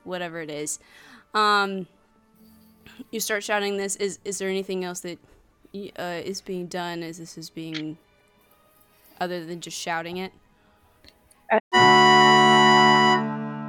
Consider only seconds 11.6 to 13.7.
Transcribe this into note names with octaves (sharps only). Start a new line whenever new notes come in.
D3 A3 F#4 B5